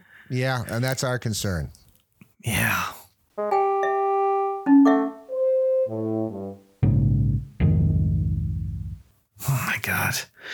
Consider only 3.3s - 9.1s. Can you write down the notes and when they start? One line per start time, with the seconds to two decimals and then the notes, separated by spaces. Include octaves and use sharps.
3.38 G#3
3.51 G4 G5 G#5
3.83 E5
4.66 C#4 D#4
4.85 A3 E5 F#5 D6
5.30 C5
5.87 A2
6.29 G2
6.83 A#1 G#2 C#3
7.60 B1 F2 G#2 D#3